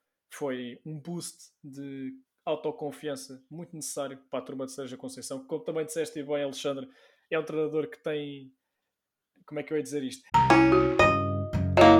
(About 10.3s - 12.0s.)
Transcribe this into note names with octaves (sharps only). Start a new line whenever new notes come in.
C2 A#5
C#4 E4
F#4
G2 C#3 D#5
F#2 C#3
F#3 A#3 E4 D#5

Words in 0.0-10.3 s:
foi um boost de autoconfiança muito necessário para a turma de Sérgio Conceição. Como também disseste bem, Alexandre, é um treinador que tem. Como é que eu ia dizer isto?